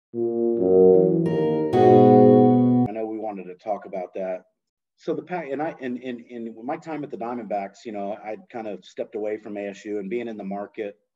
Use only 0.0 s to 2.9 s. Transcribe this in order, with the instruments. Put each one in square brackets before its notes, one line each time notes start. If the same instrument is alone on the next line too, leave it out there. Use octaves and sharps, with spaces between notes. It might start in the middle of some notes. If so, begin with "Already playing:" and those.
[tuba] A#2
F#2
E3
[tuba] D#2 [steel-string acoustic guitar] A#4
[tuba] G#2 [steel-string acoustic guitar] B2 B3 F#4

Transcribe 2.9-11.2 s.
I know we wanted to talk about that. So the Pac and I in in in my time at the Diamondbacks, you know, I'd kind of stepped away from ASU and being in the market.